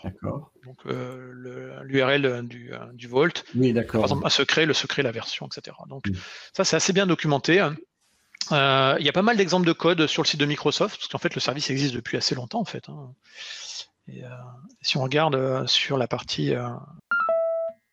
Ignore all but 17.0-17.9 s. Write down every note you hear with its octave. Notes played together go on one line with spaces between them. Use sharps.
F6
E6
E5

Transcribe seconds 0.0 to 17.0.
D'accord. Donc, euh, l'URL du, du Vault. Oui, d'accord. Par exemple, un secret, le secret, la version, etc. Donc, oui. ça, c'est assez bien documenté. Euh, il y a pas mal d'exemples de code sur le site de Microsoft, parce qu'en fait, le service existe depuis assez longtemps, en fait. Hein. Et, euh, si on regarde sur la partie,